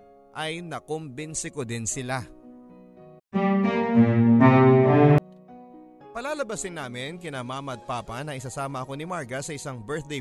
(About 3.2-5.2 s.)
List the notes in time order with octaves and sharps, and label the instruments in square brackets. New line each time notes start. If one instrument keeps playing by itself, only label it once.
[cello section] G3
A#3
A#2
C3
D3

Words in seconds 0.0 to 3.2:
ay nakumbinsi ko din sila.